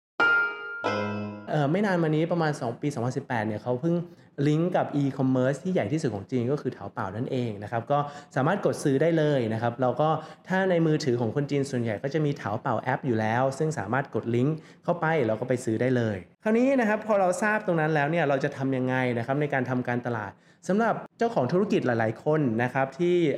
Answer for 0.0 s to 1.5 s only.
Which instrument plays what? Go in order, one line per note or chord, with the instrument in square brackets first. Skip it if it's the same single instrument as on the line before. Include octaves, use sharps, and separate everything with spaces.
[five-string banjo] G#4 A#4 [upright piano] F6
[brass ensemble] G#2 [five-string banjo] E4 B4 C5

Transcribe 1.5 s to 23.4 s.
ไม่นานมานี้ประมาณ 2 ปี 2018 เนี่ยเขาเพิ่ง ลิงก์กับ e-commerce ที่ใหญ่ที่สุดของจีนก็คือเถาเป่านั่นเองนะครับ ก็ สามารถกดซื้อได้เลยนะครับ เราก็ถ้าในมือถือของคนจีนส่วนใหญ่ก็จะมีเถาเป่าแอปอยู่แล้ว ซึ่งสามารถกดลิงก์เข้าไปแล้วก็ไปซื้อได้เลย คราวนี้นะครับพอเราทราบตรงนั้นแล้วเนี่ยเราจะทำยังไงนะครับในการทำการตลาดสำหรับจ้าของธุรกิจหลาย ๆ คนนะครับที่